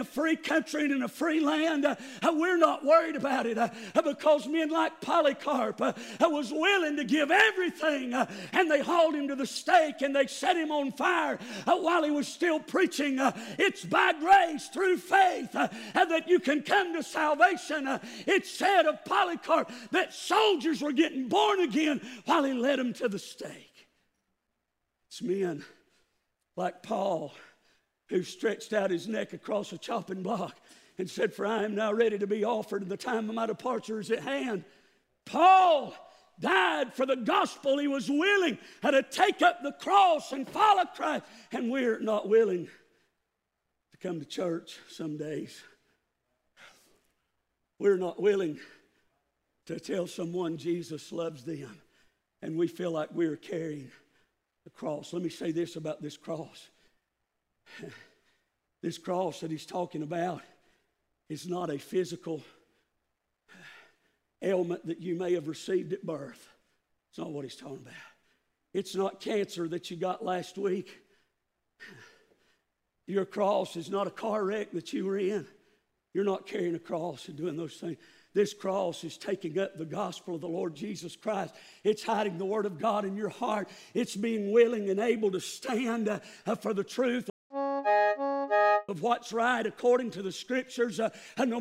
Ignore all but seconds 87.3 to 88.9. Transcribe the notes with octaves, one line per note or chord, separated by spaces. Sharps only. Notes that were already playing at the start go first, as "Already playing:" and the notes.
C#4
G#4 D#5 G#5
C#4
G#4 D#5 G#5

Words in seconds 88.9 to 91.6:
of what's right according to the Scriptures, uh, no